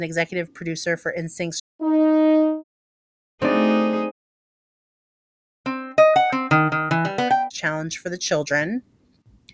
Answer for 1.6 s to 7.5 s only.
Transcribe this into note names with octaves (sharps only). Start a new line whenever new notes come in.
D#4
F#3 A3 C4 D4 D#4 G#4 D5
C4
D#5
F#5
C4
D#3
D#3
E3
G3
B3
G5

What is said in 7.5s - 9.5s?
Challenge for the Children.